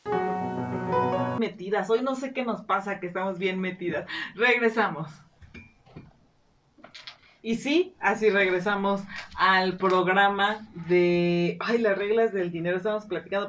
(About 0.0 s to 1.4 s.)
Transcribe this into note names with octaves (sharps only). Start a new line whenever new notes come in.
G#4
F#3 F#4
F#3
B2
B2
F#3
F#3
B4
B2
B2 C#5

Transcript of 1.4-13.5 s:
metidas, hoy no sé qué nos pasa que estamos bien metidas, regresamos. Y sí, así regresamos al programa de, ay, las reglas del dinero, estamos platicando,